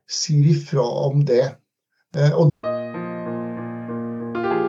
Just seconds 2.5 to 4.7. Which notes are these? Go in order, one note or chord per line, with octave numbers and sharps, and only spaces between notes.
A#2 D#5
F3
A#2
A#2
A#2
A#2
F4
G4
F3 G#4